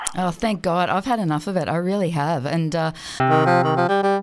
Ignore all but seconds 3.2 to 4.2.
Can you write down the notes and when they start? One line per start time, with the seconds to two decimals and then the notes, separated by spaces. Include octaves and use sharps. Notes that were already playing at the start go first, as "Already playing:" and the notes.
Already playing: C3
3.30 D#3
3.46 F3
3.64 D#3
3.77 F3
3.89 G3
4.03 G3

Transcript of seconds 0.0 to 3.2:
oh, thank God! I've had enough of it. I really have, and uh,